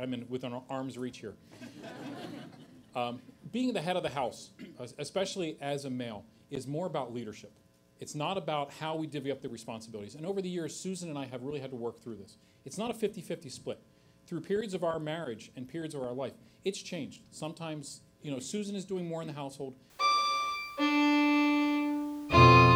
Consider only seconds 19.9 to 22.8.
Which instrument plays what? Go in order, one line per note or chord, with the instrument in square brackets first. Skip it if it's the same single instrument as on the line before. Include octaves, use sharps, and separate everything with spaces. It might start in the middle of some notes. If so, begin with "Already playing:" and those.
[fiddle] D6
D4
[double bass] F2 B2 [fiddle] F4 D#6